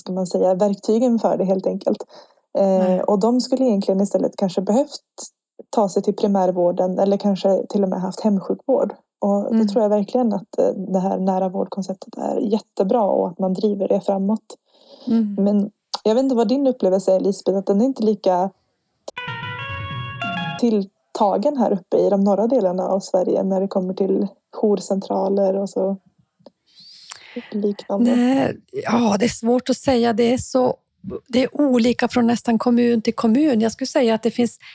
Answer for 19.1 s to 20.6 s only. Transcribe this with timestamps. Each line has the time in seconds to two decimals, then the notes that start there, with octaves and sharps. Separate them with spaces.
19.18 B4
19.28 A#2 A#4
19.43 G#2 B4
19.59 C#5
19.69 F2
19.80 F#2
19.91 B2
20.22 F#3 F5
20.34 F3 G#5
20.43 D#3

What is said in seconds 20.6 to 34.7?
tagen här uppe i de norra delarna av Sverige när det kommer till jourcentraler och så liknande. Nej, ja, det är svårt att säga. Det är så det är olika från nästan kommun till kommun. Jag skulle säga att det finns,